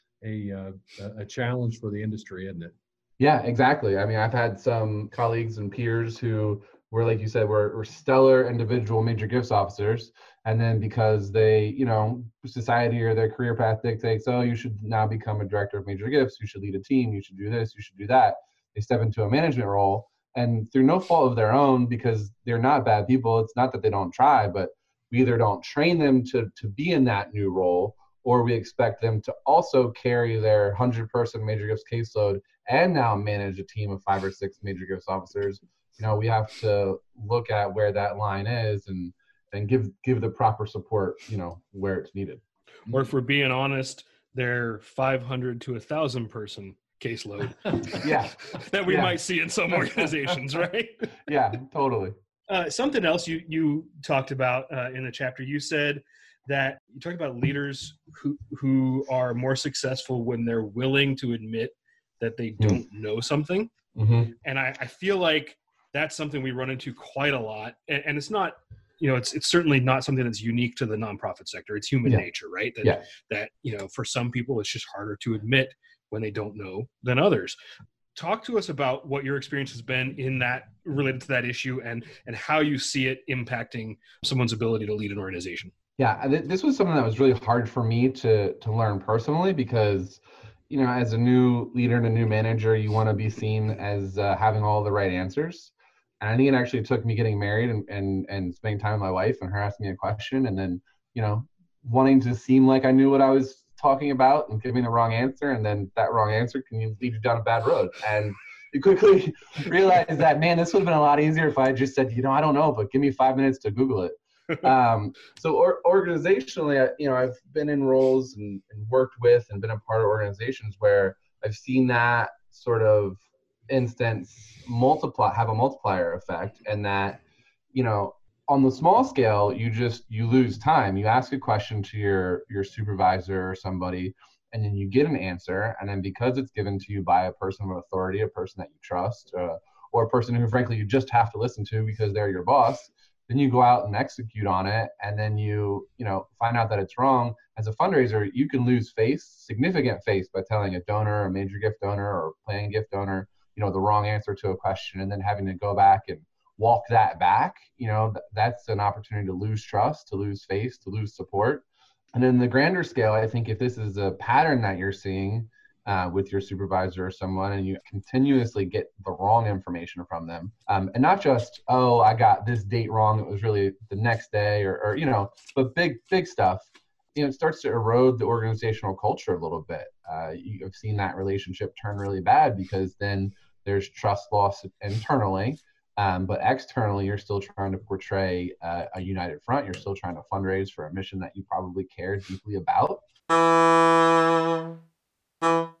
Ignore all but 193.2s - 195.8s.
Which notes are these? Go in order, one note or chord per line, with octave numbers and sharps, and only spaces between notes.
E3
E3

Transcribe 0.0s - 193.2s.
a uh, a challenge for the industry, isn't it? Yeah, exactly. I mean, I've had some colleagues and peers who were, like you said, were, were stellar individual major gifts officers, and then because they, you know, society or their career path dictates, oh, you should now become a director of major gifts, you should lead a team, you should do this, you should do that they step into a management role and through no fault of their own because they're not bad people it's not that they don't try but we either don't train them to, to be in that new role or we expect them to also carry their 100 person major gifts caseload and now manage a team of five or six major gifts officers. You know we have to look at where that line is and and give give the proper support you know where it's needed. Or if we're being honest they're 500 to a thousand person caseload. yeah. that we yeah. might see in some organizations, right? yeah, totally. Uh, something else you you talked about uh, in the chapter. You said that you talked about leaders who who are more successful when they're willing to admit that they Hmm. don't know something Mm-hmm. and I, I feel like that's something we run into quite a lot and, and it's not you know it's it's certainly not something that's unique to the nonprofit sector it's human Yeah. nature right that Yeah. that you know for some people it's just harder to admit when they don't know than others talk to us about what your experience has been in that related to that issue and and how you see it impacting someone's ability to lead an organization Yeah, th- this was something that was really hard for me to to learn personally because, you know, as a new leader and a new manager, you want to be seen as uh, having all the right answers. And I think it actually took me getting married and, and and spending time with my wife and her asking me a question and then, you know, wanting to seem like I knew what I was talking about and giving the wrong answer and then that wrong answer can lead you down a bad road. And you quickly realize that man, this would have been a lot easier if I just said, you know, I don't know, but give me five minutes to Google it um, so or, organizationally, I, you know, I've been in roles and, and worked with and been a part of organizations where I've seen that sort of instance multiply have a multiplier effect, and that you know on the small scale you just you lose time. You ask a question to your your supervisor or somebody, and then you get an answer, and then because it's given to you by a person of authority, a person that you trust, uh, or a person who frankly you just have to listen to because they're your boss then you go out and execute on it and then you you know find out that it's wrong as a fundraiser you can lose face significant face by telling a donor a major gift donor or planning gift donor you know the wrong answer to a question and then having to go back and walk that back you know th- that's an opportunity to lose trust to lose face to lose support. And in the grander scale i think if this is a pattern that you're seeing uh, with your supervisor or someone and you continuously get the wrong information from them um, and not just oh i got this date wrong it was really the next day or, or you know but big big stuff you know it starts to erode the organizational culture a little bit. Uh, you've seen that relationship turn really bad because then there's trust loss internally um, but externally you're still trying to portray uh, a united front you're still trying to fundraise for a mission that you probably care deeply about